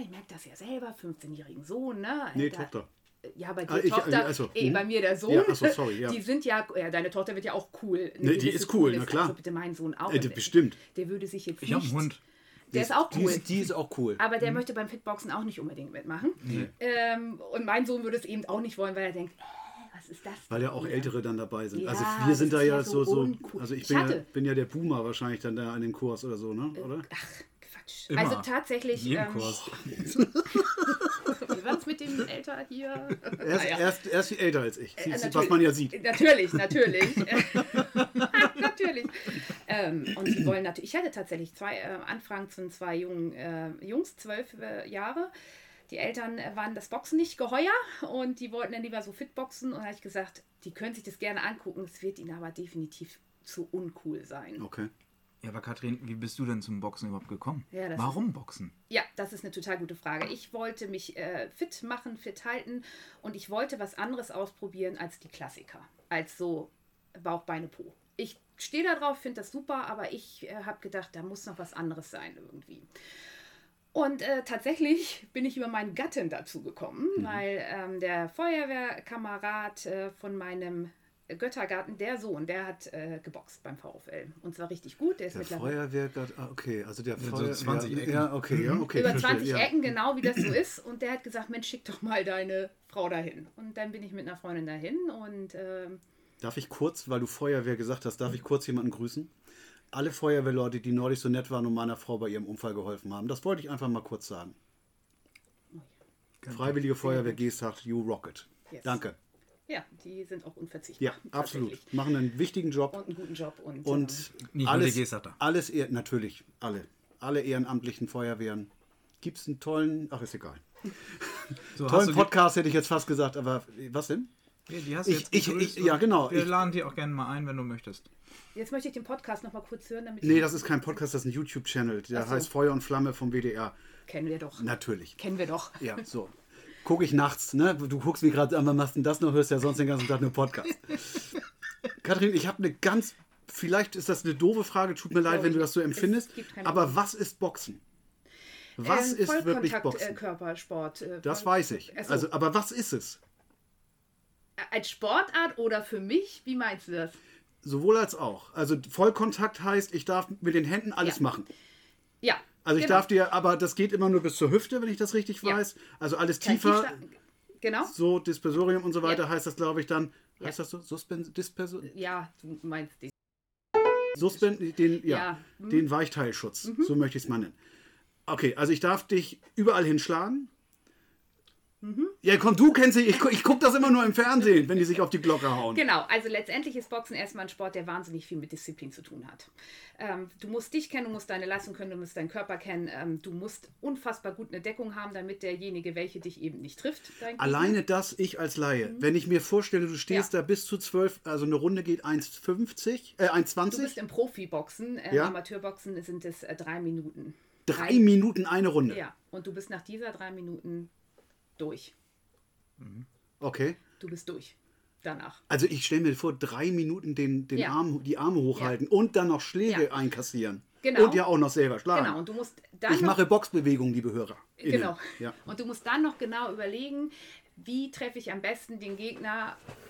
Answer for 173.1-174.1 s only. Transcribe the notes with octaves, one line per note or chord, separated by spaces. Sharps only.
A4
B4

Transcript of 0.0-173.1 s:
Ich merke das ja selber, 15-jährigen Sohn. Ne? Nee, Da- Tochter. Ja, bei dir Ah, ich- Tochter, also, eh, mhm. bei mir der Sohn. Ja, ach so, sorry, ja. Die sind ja, ja, deine Tochter wird ja auch cool. Nee, die ist cool, na klar. Also bitte mein Sohn auch. Äh, bestimmt. Der würde sich jetzt Ich habe nicht... einen Hund. Der ist auch Die cool. ist, die ist auch cool. Aber der möchte beim Fitboxen auch nicht unbedingt mitmachen. Ähm, und mein Sohn würde es eben auch nicht wollen, weil er denkt, äh, was ist das? Weil ja auch? Ältere dann dabei sind. Ja, also wir sind da ist ja so, so so also ich Ich bin ja, bin ja der Boomer wahrscheinlich dann da an dem Kurs oder so, ne? Oder? Ach, Quatsch. Immer. Also tatsächlich, ähm, Kurs. wie war es mit dem Älter hier? Er ist, Naja. er ist, er ist viel älter als ich. Äh, was man ja sieht. Natürlich, natürlich. natürlich. Ähm, und sie wollen natürlich, ich hatte tatsächlich zwei äh, Anfragen von zwei jungen äh, Jungs, zwölf äh, Jahre. Die Eltern äh, waren das Boxen nicht geheuer und die wollten dann lieber so Fitboxen. Und da habe ich gesagt, die können sich das gerne angucken. Es wird ihnen aber definitiv zu uncool sein. Okay. Ja, aber Katrin, wie bist du denn zum Boxen überhaupt gekommen? Ja, Warum Boxen? Ja, das ist eine total gute Frage. Ich wollte mich äh, fit machen, fit halten und ich wollte was anderes ausprobieren als die Klassiker. Als so Bauch, Beine, Po. Ich stehe da drauf, finde das super, aber ich äh, habe gedacht, da muss noch was anderes sein irgendwie. Und äh, tatsächlich bin ich über meinen Gatten dazu gekommen, weil ähm, der Feuerwehrkamerad äh, von meinem Göttergarten, der Sohn, der hat äh, geboxt beim VfL. Und zwar richtig gut. Der ist Der mittlerweile Feuerwehr, ah, okay, also der so Feuer, 20 ja, Ecken. Ja, okay, ja, okay. über verstehe, 20 ja. Ecken, genau wie das so ist. Und der hat gesagt, Mensch, schick doch mal deine Frau dahin. Und dann bin ich mit einer Freundin dahin und ähm, Darf ich kurz, weil du Feuerwehr gesagt hast, darf ich kurz jemanden grüßen? Alle Feuerwehrleute, die neulich so nett waren und meiner Frau bei ihrem Unfall geholfen haben. Das wollte ich einfach mal kurz sagen. Freiwillige Feuerwehr Geesthacht, you rock it. Yes. Danke. Ja, die sind auch unverzichtbar. Ja, absolut. Machen einen wichtigen Job. Und einen guten Job. Und, Und ähm, Nicht nur alles, alles eher, natürlich, alle. Alle ehrenamtlichen Feuerwehren. Gibt es einen tollen, ach ist egal. So, Tollen Podcast hätte ich jetzt fast gesagt, aber was denn? Ja, die hast du Ich- jetzt ich- ich- ja, genau. Wir Ich- laden die auch gerne mal ein, wenn du möchtest. jetzt möchte ich den Podcast noch mal kurz hören, damit Nee, das ist kein Podcast, das ist ein YouTube-Channel. Der so. heißt Feuer und Flamme vom WDR. kennen wir doch. Natürlich. Kennen wir doch. Ja, so. Gucke ich nachts, ne? Du guckst mich gerade an, wann machst du denn das noch? Hörst ja sonst den ganzen Tag nur Podcast. Kathrin, ich habe eine ganz, vielleicht ist das eine doofe Frage, tut mir leid, glaube wenn du ich das so empfindest. Aber was ist Boxen? Was Ähm, ist wirklich Vollkontakt, Boxen? Äh, Körpersport. Äh, das weiß ich. So. Also, aber was ist es? Als Sportart oder für mich? Wie meinst du das? Sowohl als auch. Also Vollkontakt heißt, ich darf mit den Händen alles Ja. machen. Ja. Also ich genau. darf dir, aber das geht immer nur bis zur Hüfte, wenn ich das richtig Ja. weiß. Also alles Kein tiefer, Tiefschlag- Genau. so Dispersorium und so weiter Ja. heißt das, glaube ich, dann. Ja. Heißt das so? Suspen Disperso Ja, du meinst den.